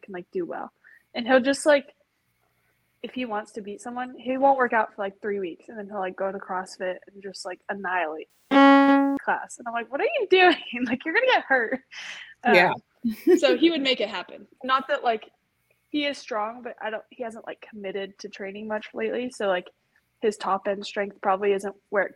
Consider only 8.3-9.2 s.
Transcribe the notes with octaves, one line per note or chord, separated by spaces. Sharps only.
C#4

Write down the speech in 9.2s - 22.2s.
class, and I'm like, "What are you doing? like you're gonna get hurt." Um, Yeah. so he would make it happen. Not that like he is strong, but I don't. He hasn't like committed to training much lately. So like his top end strength probably isn't where it